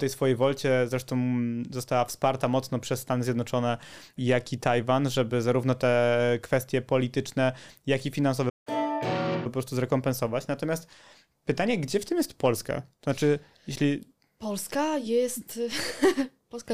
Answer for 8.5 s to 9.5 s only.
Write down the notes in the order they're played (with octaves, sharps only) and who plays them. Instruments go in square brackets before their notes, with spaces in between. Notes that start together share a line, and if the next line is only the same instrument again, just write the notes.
[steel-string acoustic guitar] D4 [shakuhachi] E5
[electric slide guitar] B2 E3 A#3 [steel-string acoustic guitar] F#4 C#5 [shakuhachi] A#4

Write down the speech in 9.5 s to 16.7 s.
po prostu zrekompensować. Natomiast pytanie, gdzie w tym jest Polska? To znaczy, jeśli Polska jest. Polska